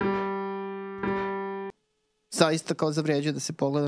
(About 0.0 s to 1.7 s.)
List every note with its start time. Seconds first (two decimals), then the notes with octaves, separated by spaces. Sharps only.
0.01 G3
1.03 G3